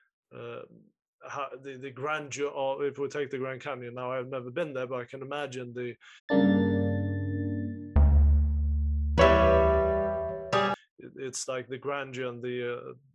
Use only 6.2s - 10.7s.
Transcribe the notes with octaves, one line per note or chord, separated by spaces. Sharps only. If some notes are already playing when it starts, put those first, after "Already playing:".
G2 C#3 A#3 D4 A6
D2
E2 G3 B4 C#5 E5
G3 G#4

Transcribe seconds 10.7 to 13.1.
it's like the grandeur and the uh,